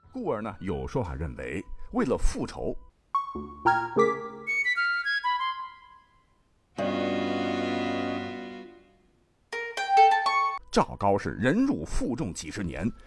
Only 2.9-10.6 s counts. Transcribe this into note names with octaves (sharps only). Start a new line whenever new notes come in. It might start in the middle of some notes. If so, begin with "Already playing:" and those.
C#6
D2
A#2 G5 A#5 F6 G#6
C#3 A3 G#4 A#4 D6 B6
C#7
B6
F6
G#6
B5
C6
G2 B3 C#4 F4 F#4 D#5
A#4
G5
A4
A5
C#6